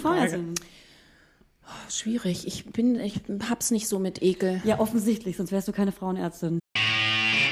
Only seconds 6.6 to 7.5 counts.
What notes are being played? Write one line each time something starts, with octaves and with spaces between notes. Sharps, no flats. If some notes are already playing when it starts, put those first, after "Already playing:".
A2
C#3